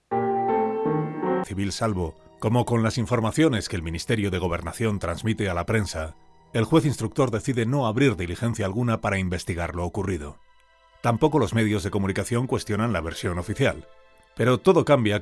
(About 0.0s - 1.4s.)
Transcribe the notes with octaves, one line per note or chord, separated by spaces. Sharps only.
A#2 G4
A3 C4 A4
D#3
F#3 C4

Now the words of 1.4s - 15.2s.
Civil Salvo como con las informaciones que el Ministerio de Gobernación transmite a la prensa, el juez instructor decide no abrir diligencia alguna para investigar lo ocurrido. Tampoco los medios de comunicación cuestionan la versión oficial. Pero todo cambia